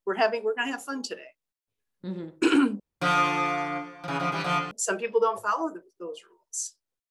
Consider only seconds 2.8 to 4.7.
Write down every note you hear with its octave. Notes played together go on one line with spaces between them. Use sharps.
D3 F3
F3
C#3 E3
D3 F3
E3 G3
D3 F3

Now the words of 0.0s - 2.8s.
We're having, we're going to have fun today. Mm-hmm.